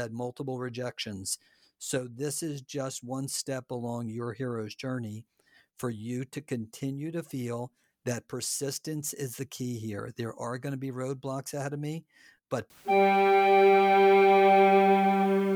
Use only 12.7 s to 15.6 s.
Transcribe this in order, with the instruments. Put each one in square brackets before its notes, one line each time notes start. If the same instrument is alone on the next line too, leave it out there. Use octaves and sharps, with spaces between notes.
[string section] G3 [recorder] G5